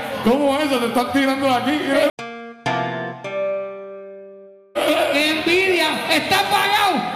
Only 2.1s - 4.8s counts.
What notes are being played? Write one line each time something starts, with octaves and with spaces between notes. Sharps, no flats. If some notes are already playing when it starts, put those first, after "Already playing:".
A#3
C3 F3 A#3 B3 E4 F4
G3